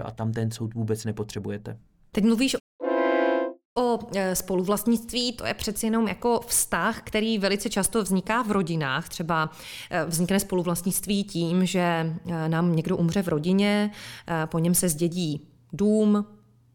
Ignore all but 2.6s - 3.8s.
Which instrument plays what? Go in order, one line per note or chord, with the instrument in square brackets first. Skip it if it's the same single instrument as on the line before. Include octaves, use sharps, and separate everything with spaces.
[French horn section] C4 C#4 E4 F4 B4 C5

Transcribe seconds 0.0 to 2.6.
a tam ten soud vůbec nepotřebujete. Teď mluvíš